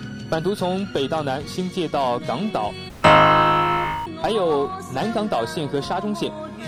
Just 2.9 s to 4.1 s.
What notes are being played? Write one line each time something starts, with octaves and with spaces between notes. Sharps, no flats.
G#1 D#4 F4 D#5 A#5 E6 F#7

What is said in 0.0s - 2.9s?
版图从北到南，新界到港岛，